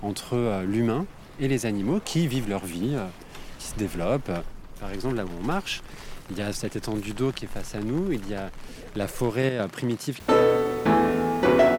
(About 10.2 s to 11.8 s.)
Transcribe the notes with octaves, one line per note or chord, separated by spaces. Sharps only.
B2 B3 A4
E2 E3 A3
E2 C#3 F#3 B4
E5